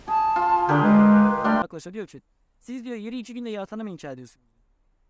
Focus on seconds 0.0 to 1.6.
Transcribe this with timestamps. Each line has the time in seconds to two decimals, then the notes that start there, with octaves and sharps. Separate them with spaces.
0.08 G#4 A5
0.36 F4
0.69 D3 D4 G4 G#4 A#4
0.83 G#3 B4
1.44 G3 A3 D4 C6